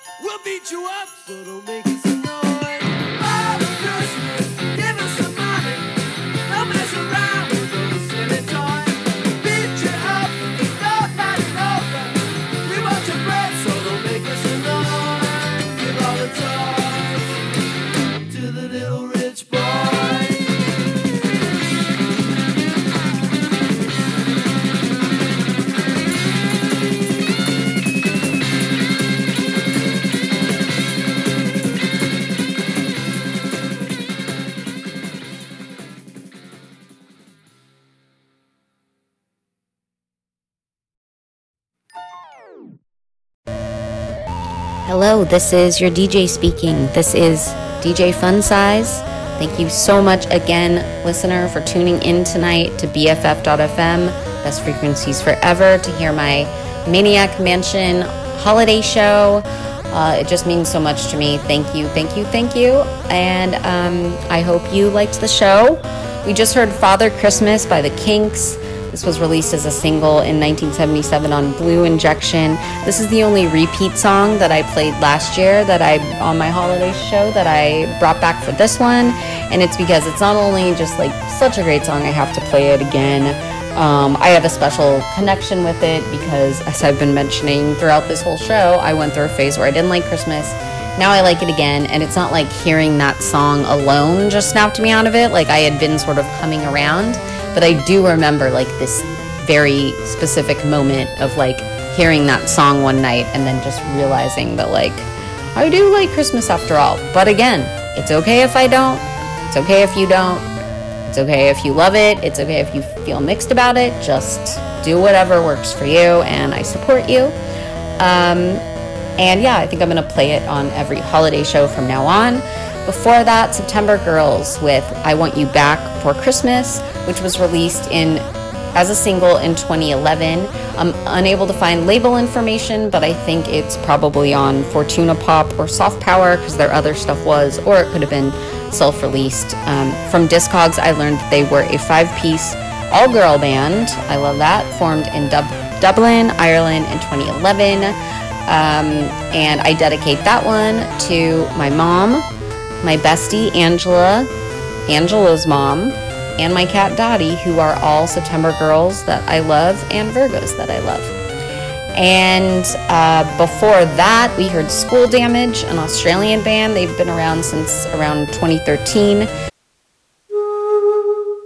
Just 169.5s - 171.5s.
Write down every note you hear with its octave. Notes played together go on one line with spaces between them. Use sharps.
G#4